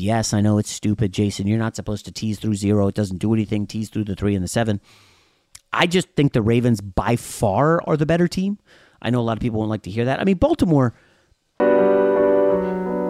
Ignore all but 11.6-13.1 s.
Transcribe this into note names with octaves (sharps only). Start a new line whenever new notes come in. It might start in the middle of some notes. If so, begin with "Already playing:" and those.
Already playing: G3 B3 D4 F#4
G3
B3 D4 F#4
F#3
B3 D4